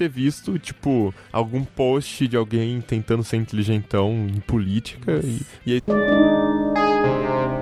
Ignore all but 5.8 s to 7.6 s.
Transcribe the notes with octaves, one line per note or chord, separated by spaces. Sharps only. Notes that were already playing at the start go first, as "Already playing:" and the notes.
G#3 D5
D4 D#4
G#4
C3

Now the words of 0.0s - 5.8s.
ter visto, tipo algum post de alguém tentando ser inteligentão em política e, e aí